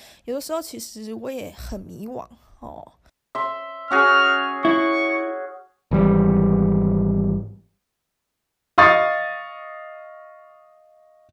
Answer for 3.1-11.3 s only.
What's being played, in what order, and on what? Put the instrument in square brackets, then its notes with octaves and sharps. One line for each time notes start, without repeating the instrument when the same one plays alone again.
[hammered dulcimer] E5 C6
[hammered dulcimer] C#4 F#4 G#4 [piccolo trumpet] F6
[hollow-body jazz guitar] E4 [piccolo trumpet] C#6
[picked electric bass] G#1 E3 G3
[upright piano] D#5 F5 C#6 D#6 A6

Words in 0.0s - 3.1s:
有的时候其实我也很迷惘哦，